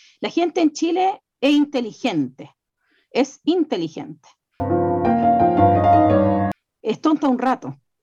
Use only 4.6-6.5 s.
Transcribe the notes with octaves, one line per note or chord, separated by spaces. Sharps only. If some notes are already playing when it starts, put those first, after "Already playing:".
Already playing: G2 C#3 C4
F3
C#3
A#3 G5
C#4 F5
F3 G5
G2 F5
C#4 D#5
F5
G#2 D#5
G3 C#5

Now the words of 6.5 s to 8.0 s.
es tonta un rato,